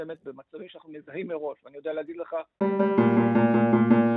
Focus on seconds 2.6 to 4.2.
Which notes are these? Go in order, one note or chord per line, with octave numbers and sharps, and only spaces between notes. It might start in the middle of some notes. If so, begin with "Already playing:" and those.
G3
G3
A#2
A#2
A#2
A#2
A#2
A#2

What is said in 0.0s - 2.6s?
באמת במצבים שאנחנו מזהים מראש, ואני יודע להגיד לך,